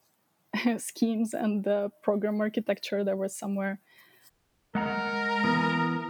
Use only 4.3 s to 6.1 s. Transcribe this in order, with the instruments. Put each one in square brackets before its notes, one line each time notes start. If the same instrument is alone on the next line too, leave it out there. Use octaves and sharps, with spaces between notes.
[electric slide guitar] G#3 F#5 A#5 [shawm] A#4
[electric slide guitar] E3 B3